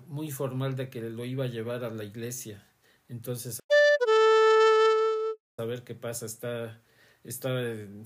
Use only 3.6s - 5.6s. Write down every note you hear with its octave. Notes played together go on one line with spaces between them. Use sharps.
D5
B4
A4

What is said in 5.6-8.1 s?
a ver qué pasa, está, está en